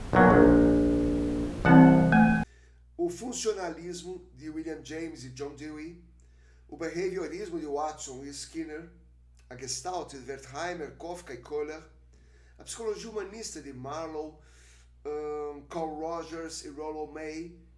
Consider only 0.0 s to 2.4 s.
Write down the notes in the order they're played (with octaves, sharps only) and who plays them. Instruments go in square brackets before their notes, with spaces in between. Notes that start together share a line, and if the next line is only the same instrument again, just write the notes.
[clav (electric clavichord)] B1 A#2 F#3
A#1
[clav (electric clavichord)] C2 F#5 A5 [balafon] E3 C4
[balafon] A3 [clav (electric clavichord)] G#5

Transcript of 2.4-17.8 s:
o funcionalismo de William James e John Dewey, o behaviorismo de Watson e Skinner, a Gestalt de Wertheimer, Kafka e Kohler, a psicologia humanista de Marlowe, um, Carl Rogers e Rollo May,